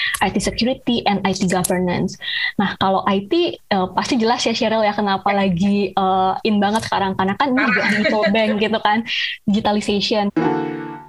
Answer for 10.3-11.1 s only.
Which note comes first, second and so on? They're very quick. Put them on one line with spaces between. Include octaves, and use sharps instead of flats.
E3 A#3 F#4 D3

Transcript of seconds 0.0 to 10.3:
IT security, and IT governance. Nah, kalau IT uh, pasti jelas ya Cheryl ya kenapa lagi uh, in banget sekarang karena kan ini juga digital bank gitu kan, digitalization.